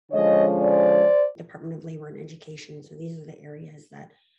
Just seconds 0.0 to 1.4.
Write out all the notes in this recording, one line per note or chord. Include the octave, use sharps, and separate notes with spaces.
D3 F3 G#3 C#4 C#5 D#5
C5 D5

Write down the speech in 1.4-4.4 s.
Department of Labor and Education. So these are the areas that,